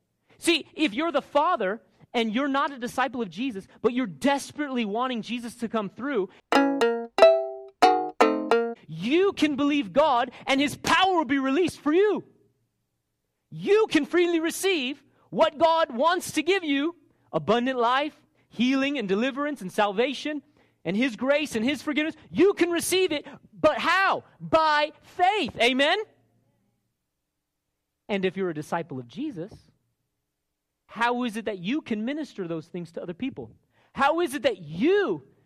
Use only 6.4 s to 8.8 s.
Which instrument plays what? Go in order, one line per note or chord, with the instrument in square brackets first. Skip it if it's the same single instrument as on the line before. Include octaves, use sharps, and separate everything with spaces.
[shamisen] E3 C#4
A#3
G4 E5
D#3 F#4 G#4
A3 C4 D#4
A#3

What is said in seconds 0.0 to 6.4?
See, if you're the father and you're not a disciple of Jesus, but you're desperately wanting Jesus to come through,